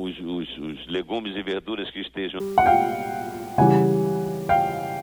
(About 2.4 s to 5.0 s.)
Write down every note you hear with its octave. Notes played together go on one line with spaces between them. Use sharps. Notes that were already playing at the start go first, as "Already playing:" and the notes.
Already playing: G3
F#5
F5 G5
C#3 E3 G3 F#5 G#5
F5 G5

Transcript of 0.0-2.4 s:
os, os, os legumes e verduras que estejam